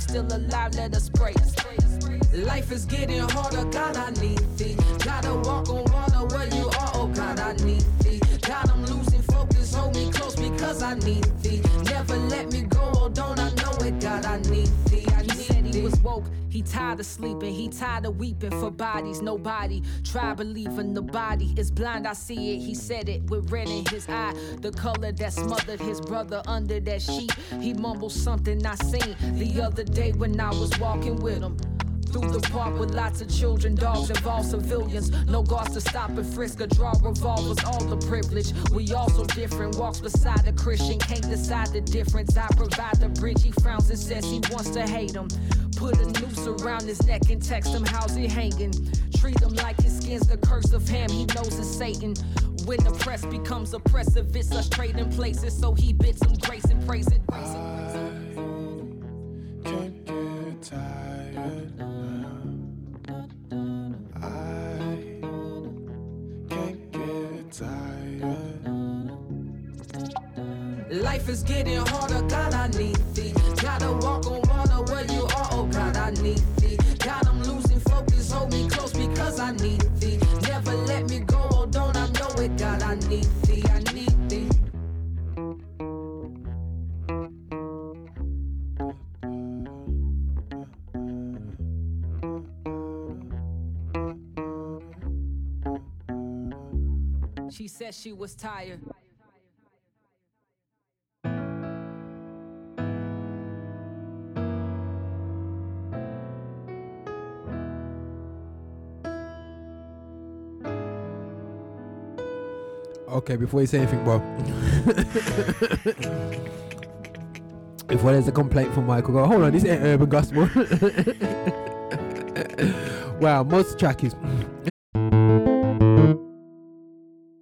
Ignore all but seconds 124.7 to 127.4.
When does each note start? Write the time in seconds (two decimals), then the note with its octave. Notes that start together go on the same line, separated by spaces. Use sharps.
124.95 A2
125.12 A2
125.29 A3
125.46 C4
125.63 A2
125.81 A2
125.97 D#3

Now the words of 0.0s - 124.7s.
still alive. Let us pray. Life is getting harder, God, I need thee. Gotta walk on water where you are, oh God, I need thee. God, I'm losing focus, hold me close because I need thee. Never let me go, oh don't I know it, God, I need thee. I need he said he was woke, he tired of sleeping, he tired of weeping for bodies. Nobody try believing the body is blind. I see it, he said it with red in his eye. The color that smothered his brother under that sheet. He mumbled something I seen the other day when I was walking with him. Through the park with lots of children, dogs, all civilians. No guards to stop and frisk or draw revolvers, all the privilege. We all so different. Walks beside a Christian, can't decide the difference. I provide the bridge. He frowns and says he wants to hate him. Put a noose around his neck and text him how's he hanging. Treat him like his skin's the curse of him. He knows it's Satan. When the press becomes oppressive, it's us trading places. So he bids him grace and praise it. Praise it. Can't get tired life is getting harder, God, I need thee. Gotta walk on water where you are, oh God, I need thee. God, I'm losing focus, hold me close because I need thee. Never let me go, oh don't I know it, God, I need thee, I need thee. She said she was tired. Okay, before you say anything, bro. before there's a complaint from Michael, go hold on. This ain't urban gospel. wow, most track is